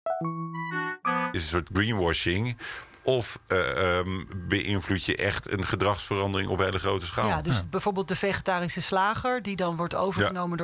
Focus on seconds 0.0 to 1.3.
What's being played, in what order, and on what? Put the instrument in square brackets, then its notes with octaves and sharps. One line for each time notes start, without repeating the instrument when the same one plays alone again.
[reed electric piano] E5 F#5
E3 C#6
[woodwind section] B5
D4 F#4
[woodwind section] F3 B3 [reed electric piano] D6 D#6 G#6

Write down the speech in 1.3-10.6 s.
Is een soort greenwashing. Of uh, um, beïnvloed je echt een gedragsverandering op hele grote schaal? Ja, dus ja. bijvoorbeeld de vegetarische slager, die dan wordt overgenomen ja.